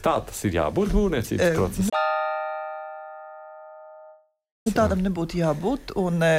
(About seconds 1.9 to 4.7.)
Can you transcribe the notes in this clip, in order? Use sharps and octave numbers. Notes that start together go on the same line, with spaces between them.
D#5 G5 A5 D#6 F6 A6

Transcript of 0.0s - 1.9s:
Tā tas ir jābūt būvniecības e, procesam.